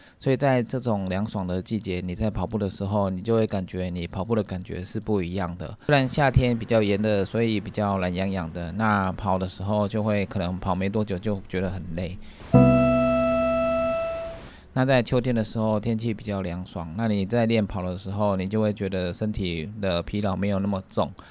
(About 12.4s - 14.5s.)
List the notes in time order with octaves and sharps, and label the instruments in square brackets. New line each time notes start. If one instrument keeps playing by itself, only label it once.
[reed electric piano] C2 B3 [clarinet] E5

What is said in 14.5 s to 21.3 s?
那在秋天的时候，天气比较凉爽，那你在练跑的时候，你就会觉得身体的疲劳没有那么重。